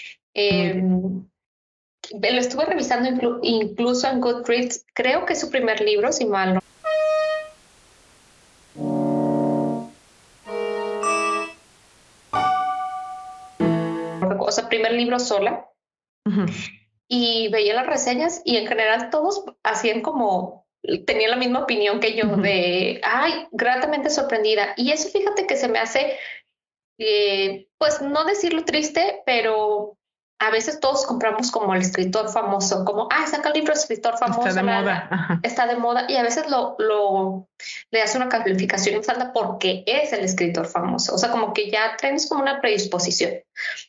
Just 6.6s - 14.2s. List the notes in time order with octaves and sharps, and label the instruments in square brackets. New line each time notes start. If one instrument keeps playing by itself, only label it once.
[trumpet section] D#5
[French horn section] F#2 D3 F#3 A#3
[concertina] G#3 A3 A#5 [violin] A#4
[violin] E4 E7 [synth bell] D6
[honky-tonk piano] F#5 D6
E3 A3